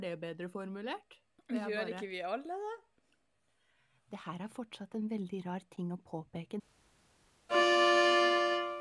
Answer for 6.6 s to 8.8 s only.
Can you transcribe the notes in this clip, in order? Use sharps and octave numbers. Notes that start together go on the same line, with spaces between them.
F4 D5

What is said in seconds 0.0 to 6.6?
det bedre formulert? Gjør bare, ikke vi alle det? Det her er fortsatt en veldig rar ting å påpeke